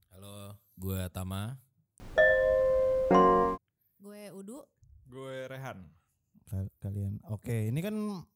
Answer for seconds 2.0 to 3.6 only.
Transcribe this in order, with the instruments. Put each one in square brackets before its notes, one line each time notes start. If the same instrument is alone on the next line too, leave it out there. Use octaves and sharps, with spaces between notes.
[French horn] C5 [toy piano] D#5
[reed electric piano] F#3 [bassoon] A#3 [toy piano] C#4 C6